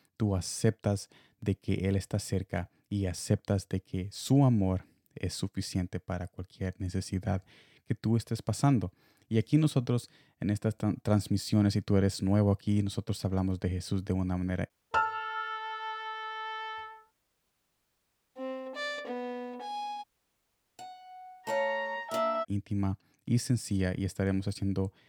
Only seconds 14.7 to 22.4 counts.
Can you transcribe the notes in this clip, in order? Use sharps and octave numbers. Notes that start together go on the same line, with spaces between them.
A4 A5 E6 F6
C4
D5
B3
G#5
F#5
A3 C#5 F5 A#5
A#3 D4 E5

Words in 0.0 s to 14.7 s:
tú aceptas de que Él está cerca y aceptas de que su amor es suficiente para cualquier necesidad que tú estés pasando. Y aquí nosotros, en estas transmisiones, si tú eres nuevo aquí, nosotros hablamos de Jesús de una manera